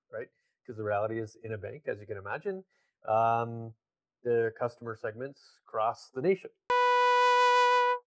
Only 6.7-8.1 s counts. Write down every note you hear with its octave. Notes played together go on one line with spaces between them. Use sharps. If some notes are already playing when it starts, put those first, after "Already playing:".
Already playing: B4